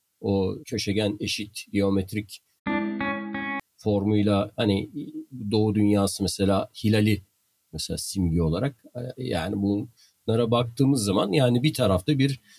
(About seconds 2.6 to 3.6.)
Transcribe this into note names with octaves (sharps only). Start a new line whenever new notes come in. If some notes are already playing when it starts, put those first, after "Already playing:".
G#3 C4 D4 E4
C#4
C#4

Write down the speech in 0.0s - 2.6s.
o köşegen eşit geometrik